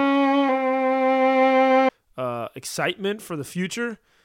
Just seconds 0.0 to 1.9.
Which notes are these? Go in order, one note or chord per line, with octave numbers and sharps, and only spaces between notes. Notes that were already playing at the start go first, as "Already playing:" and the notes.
Already playing: C#4
C4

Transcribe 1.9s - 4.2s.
uh, excitement for the future.